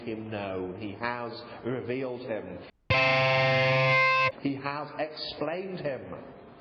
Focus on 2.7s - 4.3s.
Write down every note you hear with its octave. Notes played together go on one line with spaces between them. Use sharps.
C5 E5